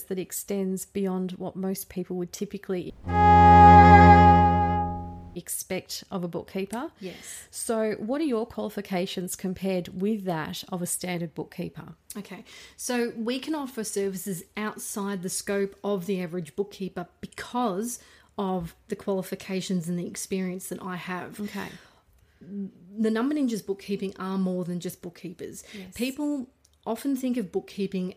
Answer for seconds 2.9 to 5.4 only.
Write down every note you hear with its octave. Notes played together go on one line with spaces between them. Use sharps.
F2 G#4